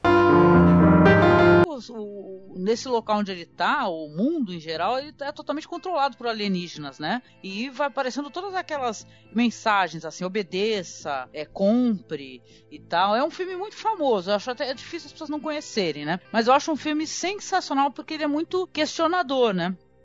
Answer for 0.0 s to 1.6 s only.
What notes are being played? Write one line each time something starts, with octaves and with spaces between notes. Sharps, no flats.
G2 F4
D3 F3
F2
D#3 G3
G#2 G4
F4
F3
F4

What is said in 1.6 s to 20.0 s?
os, o, nesse local onde ele está, o mundo em geral, ele é totalmente controlado por alienígenas, né? E vai aparecendo todas aquelas mensagens assim, obedeça, é, compre e tal. É um filme muito famoso, eu acho até difícil as pessoas não conhecerem, né? Mas eu acho um filme sensacional porque ele é muito questionador, né?